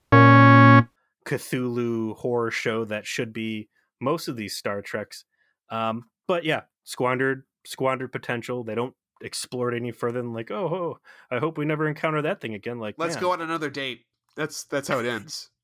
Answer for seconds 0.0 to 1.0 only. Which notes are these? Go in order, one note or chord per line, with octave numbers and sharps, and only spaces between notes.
A#2 C#4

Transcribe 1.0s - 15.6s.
Cthulhu horror show that should be most of these Star Treks. Um, but yeah, squandered squandered potential. They don't explore it any further than like, oh, oh I hope we never encounter that thing again. Like, let's man, go on another date. That's that's how it ends.